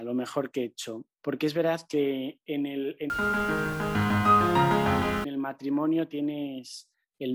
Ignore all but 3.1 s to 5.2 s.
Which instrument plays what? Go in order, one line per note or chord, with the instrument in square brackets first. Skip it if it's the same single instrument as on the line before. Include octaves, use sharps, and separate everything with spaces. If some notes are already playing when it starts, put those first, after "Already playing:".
Already playing: [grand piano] F6
G#3
G#3
D#3
D#3
G#3
G#2
G#2
G#3 D#6
F3
C#3 A#5
G#3
F2
G#3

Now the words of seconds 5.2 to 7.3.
el matrimonio tienes el